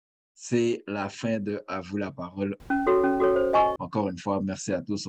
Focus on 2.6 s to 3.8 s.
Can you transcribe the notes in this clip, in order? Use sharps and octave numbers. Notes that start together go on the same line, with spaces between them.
C#4
F#4 A4 C#5
C#4
F#4 A4 C#5
C5
D#5 G#5 C#6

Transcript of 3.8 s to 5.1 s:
Encore une fois, merci à tous.